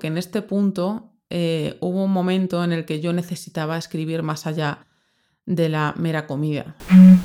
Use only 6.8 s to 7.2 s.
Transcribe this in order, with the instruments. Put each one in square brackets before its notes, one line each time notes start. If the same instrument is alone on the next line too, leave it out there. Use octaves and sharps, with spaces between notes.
[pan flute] F#3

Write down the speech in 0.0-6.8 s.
Que en este punto eh, hubo un momento en el que yo necesitaba escribir más allá de la mera comida.